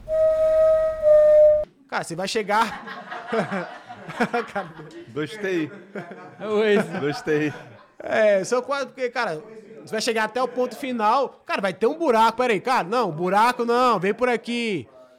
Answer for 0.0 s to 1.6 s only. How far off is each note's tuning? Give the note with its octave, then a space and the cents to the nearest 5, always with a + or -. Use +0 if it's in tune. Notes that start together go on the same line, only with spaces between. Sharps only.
D#5 +30
D#5 -45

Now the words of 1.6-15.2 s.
Cara, você vai chegar. Gostei, Oi. gostei. É, sou quase. Porque, cara, você vai chegar até o ponto final. Cara, vai ter um buraco. Peraí, cara, não, buraco não, vem por aqui.